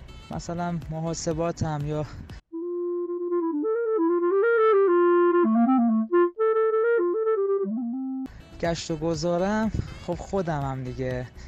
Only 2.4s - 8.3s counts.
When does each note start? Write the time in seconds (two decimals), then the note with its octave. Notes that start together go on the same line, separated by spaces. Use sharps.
2.53 E4
2.62 F4
3.07 F4
3.19 F4
3.30 F4
3.41 E4
3.52 D4
3.64 A4
3.76 A#4
3.86 A4
3.98 E4
4.09 F4
4.20 F4
4.31 G4
4.43 A#4
4.58 A4
4.73 G4
4.88 F4
5.33 F4
5.44 A3
5.56 A#3
5.67 C4
5.78 A#3
5.89 A3
6.12 F4
6.39 A4
6.54 A4
6.72 A4
6.84 A#4
6.99 F4
7.14 A4
7.25 A4
7.37 G4
7.48 G4
7.59 G4
7.65 G3
7.71 A3
7.77 C4
7.82 A#3
7.93 C4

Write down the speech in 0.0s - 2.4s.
مثلا محاسباتم یا